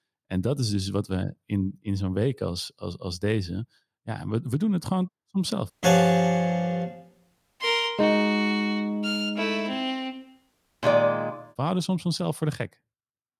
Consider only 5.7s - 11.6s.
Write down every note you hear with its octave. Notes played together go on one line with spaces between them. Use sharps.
G2 F3 C#5 F#5 G#5 A5
A#4 C6
G#3 D#4 F#4
F6
A3 E4
C4
A#2 D#3 G#3 D5